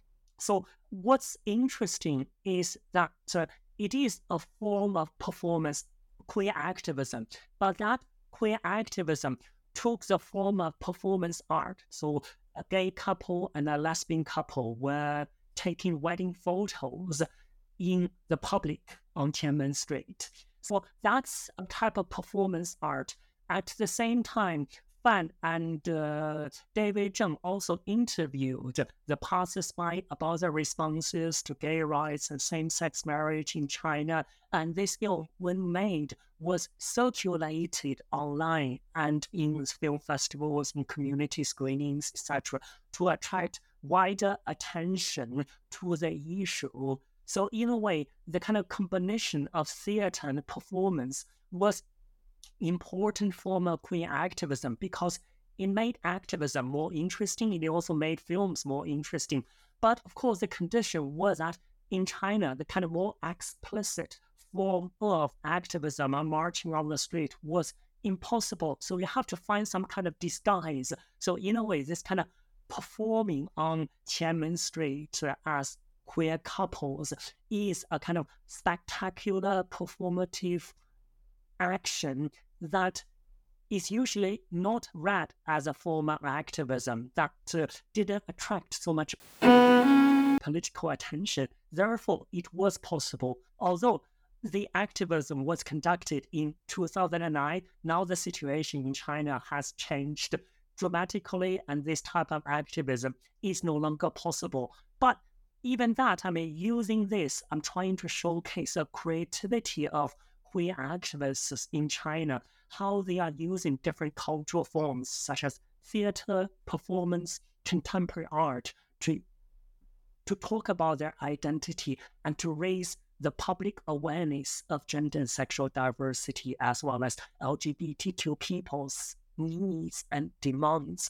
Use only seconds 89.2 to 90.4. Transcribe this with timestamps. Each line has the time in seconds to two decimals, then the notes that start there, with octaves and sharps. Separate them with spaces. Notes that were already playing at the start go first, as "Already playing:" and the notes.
89.43 B3
89.86 C#4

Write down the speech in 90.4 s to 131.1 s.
political attention. Therefore, it was possible. Although the activism was conducted in 2009, now the situation in China has changed dramatically, and this type of activism is no longer possible. But even that, I mean, using this, I'm trying to showcase the creativity of queer activists in China, how they are using different cultural forms such as theater, performance, contemporary art to to talk about their identity and to raise the public awareness of gender and sexual diversity as well as LGBTQ people's needs and demands